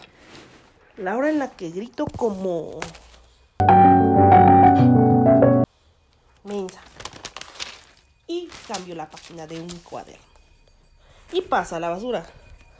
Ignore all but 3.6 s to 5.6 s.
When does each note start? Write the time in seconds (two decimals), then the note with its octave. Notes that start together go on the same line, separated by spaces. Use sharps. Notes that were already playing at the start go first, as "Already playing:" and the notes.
Already playing: G2 A3 F#5
3.69 F#3 G5
3.84 C#4
4.00 A3
4.16 G2
4.32 F#3 F#5
4.47 C#4 G5
4.63 C#4 F#5
4.78 B2
4.95 A3
5.11 B2
5.26 C#4 E5
5.42 B2 C#5